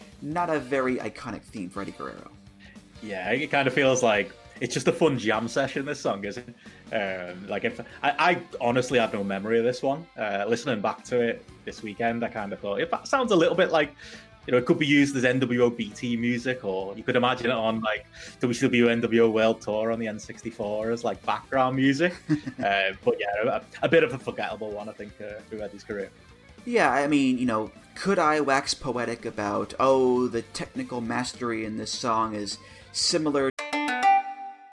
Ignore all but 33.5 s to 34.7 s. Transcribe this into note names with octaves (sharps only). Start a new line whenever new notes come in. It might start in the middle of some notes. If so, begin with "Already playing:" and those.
D4
D4
B3
G4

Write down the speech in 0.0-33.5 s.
not a very iconic theme for Eddie Guerrero. Yeah, it kind of feels like it's just a fun jam session. This song, isn't it? Um, like if I, I, honestly had no memory of this one. Uh, listening back to it this weekend, I kind of thought if that sounds a little bit like you know, it could be used as NWO BT music, or you could imagine it on like WCW NWO World Tour on the N64 as like background music. uh, but yeah, a, a, bit of a forgettable one, I think, uh, through Eddie's career. Yeah, I mean, you know, could I wax poetic about, oh, the technical mastery in this song is similar